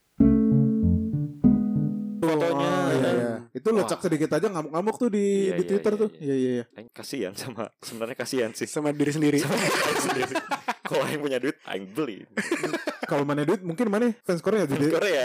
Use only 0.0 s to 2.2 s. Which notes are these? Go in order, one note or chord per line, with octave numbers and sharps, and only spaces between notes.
C#2 A3 C#4
C#3
F2
D3
D2 G#3 B3
D3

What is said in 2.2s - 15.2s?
Foto-fotonya. Oh, iya, iya. Itu lecak Wah. sedikit aja ngamuk-ngamuk tuh di Iya, di iya, Twitter iya, tuh. iya. Iya iya iya. Kasihan sama sebenarnya kasihan sih. sama diri sendiri. sendiri. Kalau Aing punya duit, Aing beli. Kalau mana duit mungkin mana fans Korea jadi Korea.